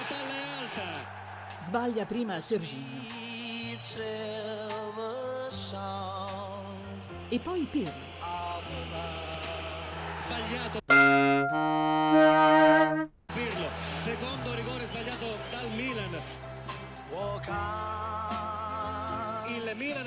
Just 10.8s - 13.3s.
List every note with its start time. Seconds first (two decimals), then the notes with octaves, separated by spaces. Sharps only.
10.90 C#3 F5
11.51 D#3
12.11 D#4